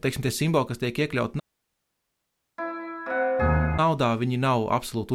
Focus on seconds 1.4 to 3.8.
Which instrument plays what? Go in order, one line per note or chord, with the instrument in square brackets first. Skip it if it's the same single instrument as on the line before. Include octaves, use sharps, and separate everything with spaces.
[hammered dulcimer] E4
C3 F#5
[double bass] D#2 [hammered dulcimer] G#4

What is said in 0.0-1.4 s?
teiksim, tie simboli, kas tiek iekļauti